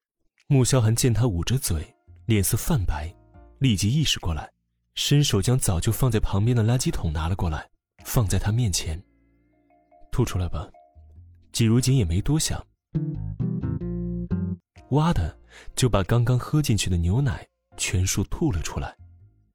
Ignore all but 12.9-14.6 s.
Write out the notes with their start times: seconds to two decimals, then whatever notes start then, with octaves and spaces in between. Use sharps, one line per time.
12.95 D3 E3
13.14 G#1
13.40 B2 E3 G3
13.61 D#2 G#2 C3 E3
13.81 A#1 F3
14.31 F#2 F3 G3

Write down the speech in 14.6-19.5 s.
哇的就把刚刚喝进去的牛奶全数吐了出来。